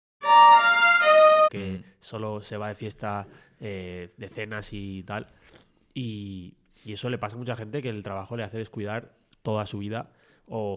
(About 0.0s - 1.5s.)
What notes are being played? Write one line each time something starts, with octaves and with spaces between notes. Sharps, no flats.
D5 A#5
F5
D#5